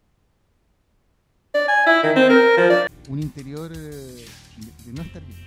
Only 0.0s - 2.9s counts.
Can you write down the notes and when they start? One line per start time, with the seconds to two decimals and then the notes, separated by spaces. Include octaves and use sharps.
1.55 D5
1.68 G#5
1.86 E4
2.03 D#3
2.16 C4
2.30 A#4
2.57 F3
2.70 D5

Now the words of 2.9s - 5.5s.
un interior eh, de, de no estar bien.